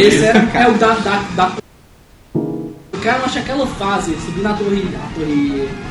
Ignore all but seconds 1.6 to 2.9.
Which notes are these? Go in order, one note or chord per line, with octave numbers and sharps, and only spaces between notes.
C#3 E3 A#3 D#4 G#4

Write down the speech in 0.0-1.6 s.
Esse era é o da, da, da.